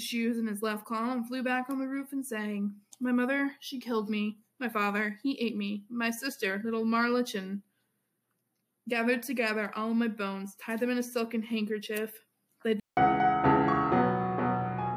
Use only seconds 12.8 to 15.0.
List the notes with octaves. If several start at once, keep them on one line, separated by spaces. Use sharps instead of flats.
C#2 C#3 E3 F#5
F#5
C#2 C#3 E3 A5
C#6
B2 F#3 B3
B2 F#3 B3
G#5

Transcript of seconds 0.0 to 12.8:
shoes in his left claw and flew back on the roof and sang, My mother, she killed me. My father, he ate me. My sister, little Marlichen, gathered together all my bones, tied them in a silken handkerchief, laid